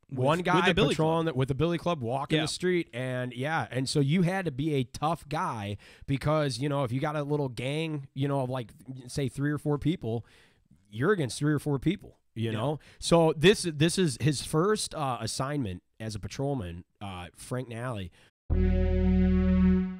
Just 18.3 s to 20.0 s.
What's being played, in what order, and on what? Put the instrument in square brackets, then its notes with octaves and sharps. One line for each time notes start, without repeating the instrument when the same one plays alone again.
[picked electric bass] D#1 [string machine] F#3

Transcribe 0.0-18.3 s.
With, One with guy Billy patrolling Club. the, with the Billy Club walking Yeah. the street, and yeah, and so you had to be a tough guy because you know if you got a little gang, you know, of like say three or four people, you're against three or four people. You know, so this this is his first uh, assignment as a patrolman. Uh, Frank Nally